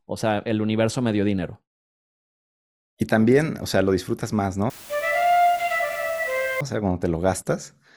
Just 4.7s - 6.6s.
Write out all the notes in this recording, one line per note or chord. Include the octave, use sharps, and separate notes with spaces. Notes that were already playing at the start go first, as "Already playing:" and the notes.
D5
E5
F5
F5
E5
D5
F5
E5
C5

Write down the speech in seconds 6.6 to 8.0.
O sea, cuando te lo gastas,